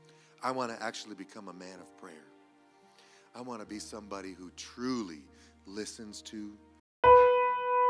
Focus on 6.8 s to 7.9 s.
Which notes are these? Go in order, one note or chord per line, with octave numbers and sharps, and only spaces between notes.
B4